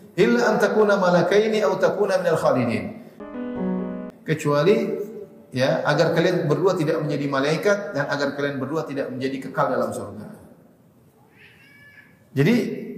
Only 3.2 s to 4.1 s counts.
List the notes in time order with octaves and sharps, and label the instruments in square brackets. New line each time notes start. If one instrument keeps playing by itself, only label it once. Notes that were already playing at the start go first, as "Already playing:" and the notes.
Already playing: [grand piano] G#3 D4
B3
[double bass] F#3 [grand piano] G#3
[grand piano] G#3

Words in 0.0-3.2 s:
illa an takuna malakaini aw takuna minal khalidin